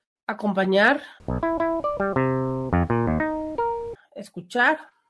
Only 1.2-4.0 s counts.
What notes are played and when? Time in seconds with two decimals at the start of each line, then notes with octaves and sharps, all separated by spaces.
1.28 B1
1.43 E4
1.60 E4
1.84 D5
2.00 G3
2.16 C3
2.73 F2
2.90 A#2
3.07 D#2
3.20 D#4
3.58 A#4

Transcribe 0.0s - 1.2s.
acompañar,